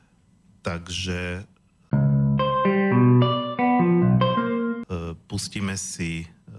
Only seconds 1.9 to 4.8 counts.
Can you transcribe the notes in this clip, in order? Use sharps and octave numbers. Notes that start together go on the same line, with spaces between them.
C#2
C5
G3
B2
D5
B3
F3
B1
C5
A#3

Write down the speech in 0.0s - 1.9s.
Takže e,